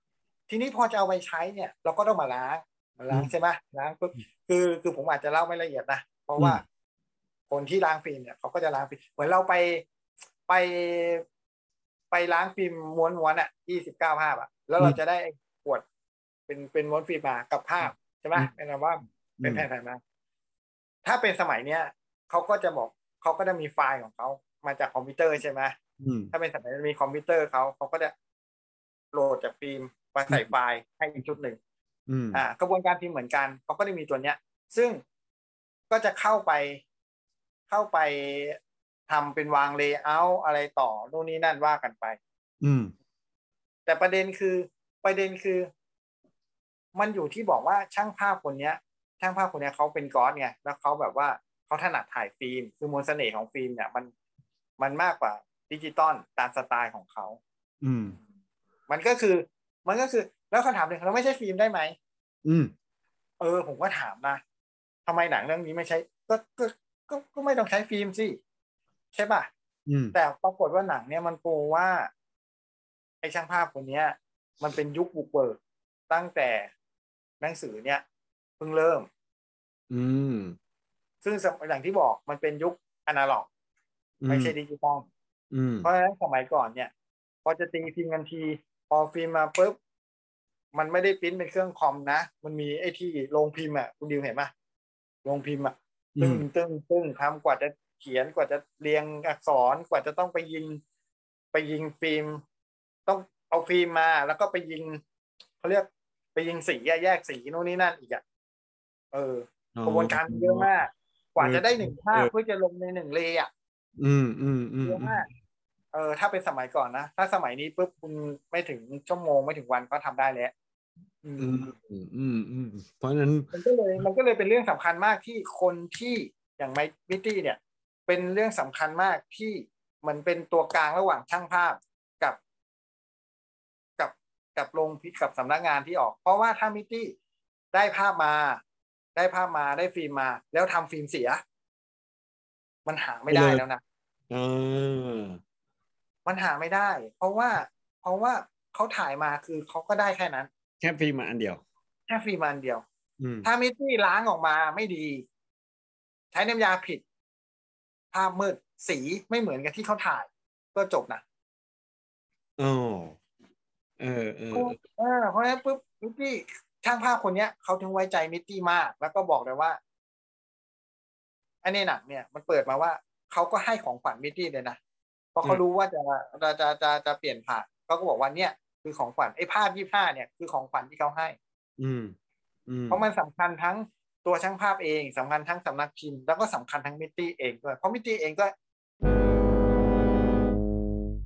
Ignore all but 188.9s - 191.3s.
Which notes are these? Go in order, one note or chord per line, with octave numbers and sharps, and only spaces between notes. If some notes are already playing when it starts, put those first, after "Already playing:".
G1 G#2 B2 G3 B3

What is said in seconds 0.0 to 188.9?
ทีนี้พอจะเอาไปใช้เนี่ย เราก็ต้องมาล้างมาล้างอืมใช่ไหมล้างปุ๊บคือคือผมอาจจะเล่าไม่ละเอียดนะเพราะว่าอืมคนที่ล้างฟิล์มเนี่ยเขาก็จะล้างฟิล์มเหมือนเราไปไปไปล้างฟิล์มม้วนม้วนๆอะยี่สิบเก้าภาพอะ แล้วเราจะได้ขวดเป็นเป็นม้วนฟิล์มมากับภาพใช่ไหมอืมเป็นแบบว่าเป็นแผ่นๆมาถ้าเป็นสมัยเนี้ยเขาก็จะบอกเขาก็จะมีไฟล์ของเขามาจากคอมพิวเตอร์ใช่ไหมอืมถ้าเป็นสมัยนั้นมีคอมพิวเตอร์เขาเขาก็จะโหลดจากฟิล์มมาใส่ไฟล์ให้อีกชุดหนึ่งอืมอ่ากระบวนการพิมพ์เหมือนกันเขาก็ได้มีตัวเนี้ยซึ่งก็จะเข้าไปเข้าไป ทำเป็นวาง layer อะไรต่อนู่นนี่นั่นว่ากันไป อืมแต่ประเด็นคือประเด็นคือมันอยู่ที่บอกว่าช่างภาพคนเนี้ย ช่างภาพคนเนี้ยเขาเป็น god ไงแล้วเขาแบบว่า เขาถนัดถ่ายฟิล์มคือมวลเสน่ห์ของฟิล์มเนี่ยมันมันมากกว่าดิจิตอลตามสไตล์ของเขาอืมมันก็คือมันก็คือ แล้วคำถามหนึ่งเราไม่ใช้ฟิล์มได้ไหมอืมเออ ผมก็ถามนะทำไมหนังเรื่องนี้ไม่ใช้ก็ก็ก็ก็ไม่ต้องใช้ฟิล์มสิใช่ป่ะอืมแต่ปรากฏว่าหนังเนี่ยมันโปรว่าไอ้ช่างภาพคนเนี้ยมันเป็นยุคบุกเบิกตั้งแต่หนังสือเนี่ยเพิ่งเริ่มอืมซึ่งสมอย่างที่บอกมันเป็นยุคอนาล็อกไม่ใช่ดิจิตอลอืมเพราะฉะนั้นสมัยก่อนเนี่ยพอจะตีฟิล์มกันทีพอฟิล์มมาปุ๊บมันไม่ได้ปริ้นเป็นเครื่องคอมนะ มันมีไอ้ที่โรงพิมพ์อะ คุณดิวเห็นปะโรงพิมพ์อะอืตึ้งมตึ้งตึ้งทำกว่าจะเขียนกว่าจะเรียงอักษรกว่าจะต้องไปยิงไปยิงฟิล์มต้องเอาฟิล์มมาแล้วก็ไปยิงเขาเรียกไปยิงสีอะแยกสีโน่นนี่นั่นอีกอะเออกระบวนการมันเยอะมาก กว่าจะได้หนึ่งภาพเพื่อจะลงในหนึ่ง lay อะ อืมอืมอืมเยอะมากเออถ้าเป็นสมัยก่อนนะ ถ้าสมัยนี้ปุ๊บคุณไม่ถึงชั่วโมงไม่ถึงวันก็ทำได้แล้วอือืมมอืมอืมอืมเพราะฉะนั้นมันก็เลยมันก็เลยเป็นเรื่องสำคัญมากที่คนที่อย่างมิตตี้เนี่ยเป็นเรื่องสำคัญมากที่มันเป็นตัวกลางระหว่างช่างภาพกับกับกับโรงพิกับสำนักงานที่ออก เพราะว่าถ้ามิตตี้ได้ภาพมาได้ภาพมาได้ฟิล์มมา แล้วทำฟิล์มเสียมันหาไม่ได้แล้วนะเออมันหาไม่ได้ เพราะว่าเพราะว่าเขาถ่ายมาคือเขาก็ได้แค่นั้นแค่ฟิล์มมาอันเดียวแค่ฟิล์มอันเดียวอืมถ้ามิตตี้ล้างออกมาไม่ดีใช้น้ำยาผิดภาพมืดสีไม่เหมือนกับที่เขาถ่ายก็จบนะอ๋อเออเออเออเพราะฉะนั้นปุ๊บมิตตี้ช่างภาพคนเนี้ยเขาถึงไว้ใจมิตตี้มาก แล้วก็บอกเลยว่าอันนี้หนังเนี่ย มันเปิดมาว่าเขาก็ให้ของขวัญมิตตี้เลยนะเพราะเขารู้ว่าจะจะจะจะจะเปลี่ยนผ่านเขาก็บอกว่าเนี่ย คือของขวัญไอ้ภาพยี่ห้าเนี่ยคือของขวัญที่เขาให้อืมอืมเพราะมันสำคัญทั้งตัวช่างภาพเองสำคัญทั้งสำนักพิมพ์แล้วก็สำคัญทั้งมิตตี้เองด้วยเพราะมิตตี้เองก็